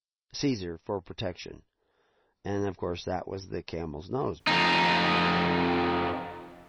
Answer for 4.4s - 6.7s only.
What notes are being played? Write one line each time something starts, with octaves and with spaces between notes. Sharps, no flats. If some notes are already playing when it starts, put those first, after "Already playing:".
F2 D#4